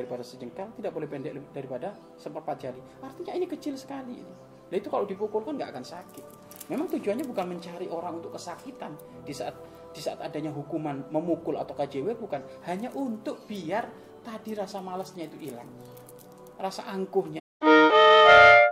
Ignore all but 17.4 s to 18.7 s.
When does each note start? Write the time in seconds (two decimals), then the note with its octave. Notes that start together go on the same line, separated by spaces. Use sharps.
17.63 D#4 A#4
17.93 A4 D#5
18.26 D5 F5